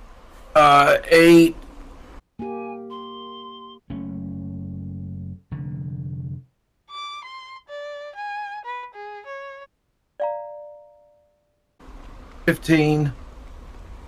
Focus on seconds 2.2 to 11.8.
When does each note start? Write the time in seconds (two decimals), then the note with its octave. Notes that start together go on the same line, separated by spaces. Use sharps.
2.39 A#3 G4 G#5
2.90 C6
3.90 F#1 A3 C#4
5.51 F1 D3
6.91 D6
7.24 C6
7.68 D5
8.15 G#5
8.65 B4
8.94 G#4
9.26 C#5
10.20 D5 F5 A#5